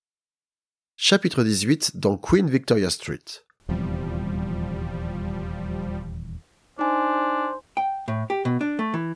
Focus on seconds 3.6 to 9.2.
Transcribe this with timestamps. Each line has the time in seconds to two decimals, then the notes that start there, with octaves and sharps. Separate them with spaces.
3.69 D#1 E2 C3 F3 G3
6.79 D4 D#4 C5 G#5
7.77 G5
8.08 A2
8.30 G4
8.45 B2
8.61 D4
8.79 A3
8.94 E3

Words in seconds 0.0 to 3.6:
Chapitre 18 dans Queen Victoria Street.